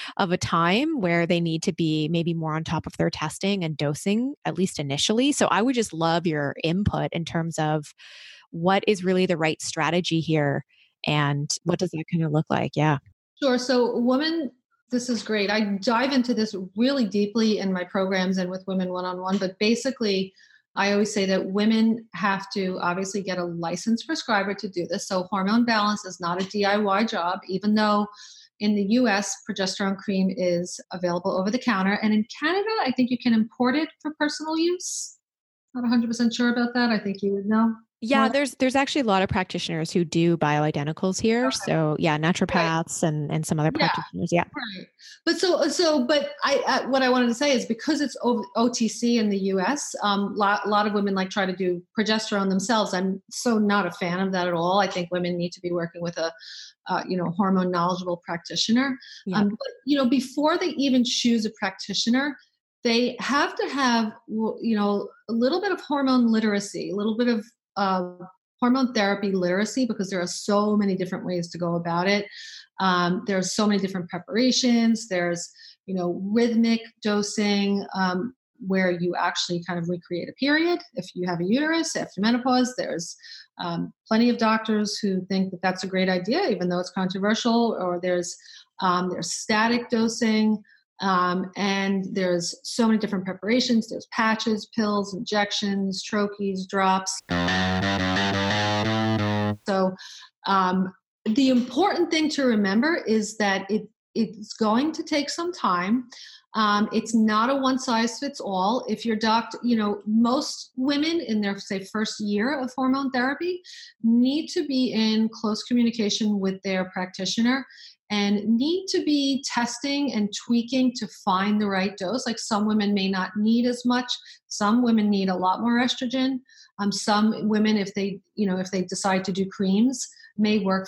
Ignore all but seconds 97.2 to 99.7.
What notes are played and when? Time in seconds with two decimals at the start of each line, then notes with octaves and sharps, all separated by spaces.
97.31 F2
97.48 F#2
97.82 G2
97.99 F#2
98.16 G2
98.33 G2
98.50 G#2
98.85 A2
99.19 G#2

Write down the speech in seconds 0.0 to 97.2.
of a time where they need to be maybe more on top of their testing and dosing, at least initially. So I would just love your input in terms of what is really the right strategy here and what does that kind of look like? Yeah. Sure. So, women, this is great. I dive into this really deeply in my programs and with women one on one, but basically, I always say that women have to obviously get a licensed prescriber to do this. So, hormone balance is not a DIY job, even though in the US, progesterone cream is available over the counter. And in Canada, I think you can import it for personal use. Not 100% sure about that. I think you would know. Yeah, there's there's actually a lot of practitioners who do bioidenticals here. Okay. So yeah, naturopaths right. and and some other yeah. practitioners. Yeah, right. But so so, but I uh, what I wanted to say is because it's o- OTC in the U.S., a um, lot, lot of women like try to do progesterone themselves. I'm so not a fan of that at all. I think women need to be working with a uh, you know hormone knowledgeable practitioner. Yeah. Um, but you know before they even choose a practitioner they have to have you know a little bit of hormone literacy a little bit of uh, hormone therapy literacy because there are so many different ways to go about it. Um, there's so many different preparations. There's you know rhythmic dosing um, where you actually kind of recreate a period if you have a uterus after menopause. There's um, plenty of doctors who think that that's a great idea, even though it's controversial. Or there's um, there's static dosing. Um, and there's so many different preparations. There's patches, pills, injections, troches, drops.